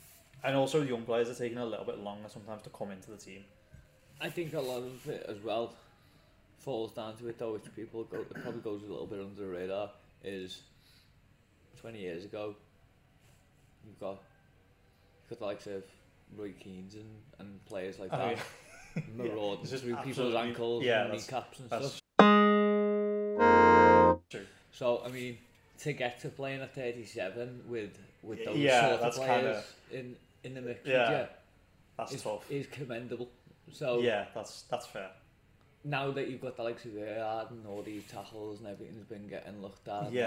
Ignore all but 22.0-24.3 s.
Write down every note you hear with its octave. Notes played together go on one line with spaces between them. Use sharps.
G#3
F2 A#3 D#4 C5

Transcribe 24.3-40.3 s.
true. So I mean to get to playing at thirty seven with with those Yeah, sort of that's players in in the mix Yeah, with That's is, tough. is commendable. So yeah, that's that's fair. now that you've got the likes of Gerrard and all these tackles and everything's been getting looked at, Yeah.